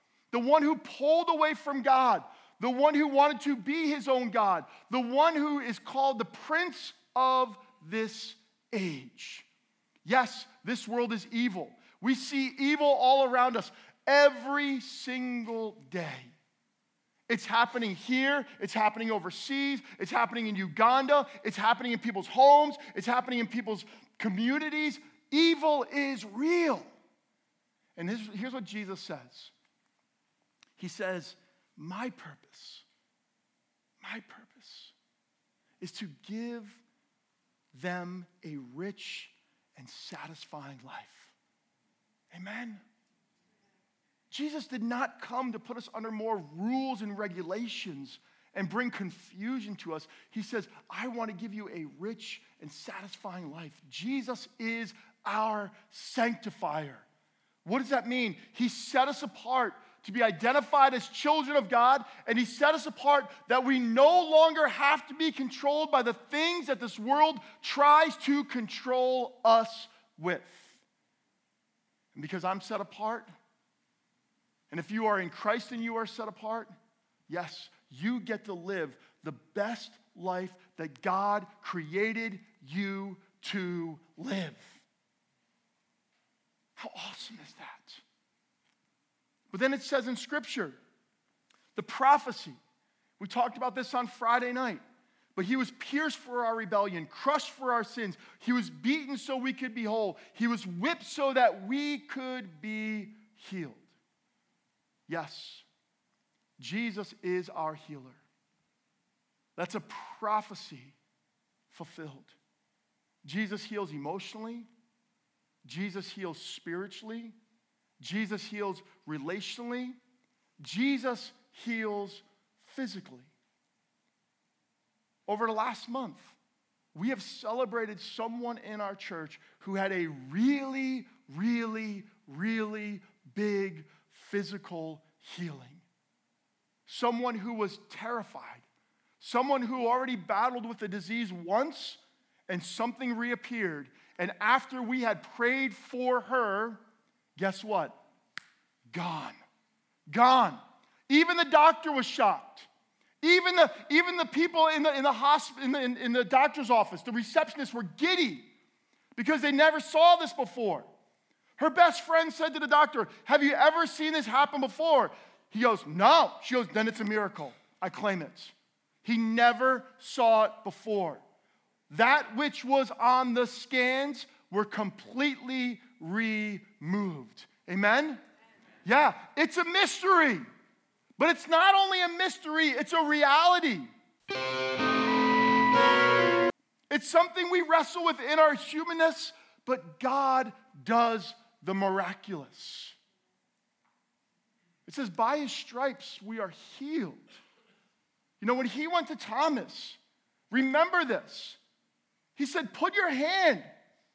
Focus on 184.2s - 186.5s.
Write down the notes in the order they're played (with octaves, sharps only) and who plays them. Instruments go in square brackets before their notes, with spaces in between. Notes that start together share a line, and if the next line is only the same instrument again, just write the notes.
[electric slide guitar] G4 C5
[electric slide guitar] A3 C4 [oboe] D#4
[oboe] B5
[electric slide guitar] B3 F#4 B4 [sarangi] A#4 [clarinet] C#5
[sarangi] F4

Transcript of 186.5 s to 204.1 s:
It's something we wrestle with in our humanness, but God does the miraculous. It says, By his stripes we are healed. You know, when he went to Thomas, remember this. He said, Put your hand,